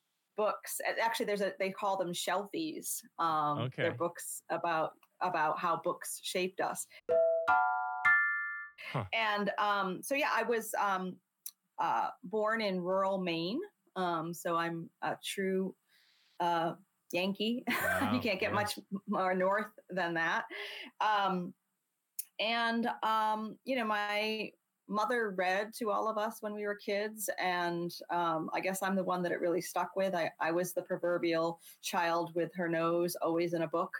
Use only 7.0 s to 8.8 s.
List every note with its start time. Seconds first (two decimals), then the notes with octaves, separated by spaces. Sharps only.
7.09 B4 E5
7.48 F#5 A5 B5 D6 F6
8.05 D6 F6 A6 C7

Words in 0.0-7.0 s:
books actually there's a they call them shelfies um okay. they're books about about how books shaped us.